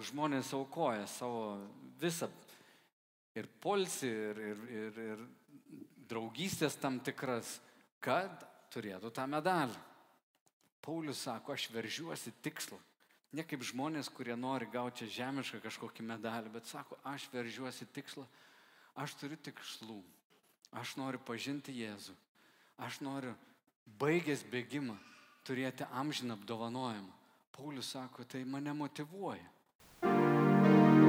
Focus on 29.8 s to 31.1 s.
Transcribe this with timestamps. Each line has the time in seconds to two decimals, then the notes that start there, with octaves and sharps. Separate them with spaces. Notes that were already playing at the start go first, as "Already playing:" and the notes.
30.02 D3 G3 A#3 F4
30.63 D#4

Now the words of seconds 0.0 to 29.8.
Ir žmonės aukoja savo visą ir polsi, ir, ir, ir, ir draugystės tam tikras, kad turėtų tą medalį. Paulius sako, aš veržiuosi tikslą. Ne kaip žmonės, kurie nori gauti žemišką kažkokį medalį, bet sako, aš veržiuosi tikslą, aš turiu tikslų. Aš noriu pažinti Jėzų. Aš noriu, baigęs bėgimą, turėti amžiną apdovanojimą. Paulius sako, tai mane motivuoja.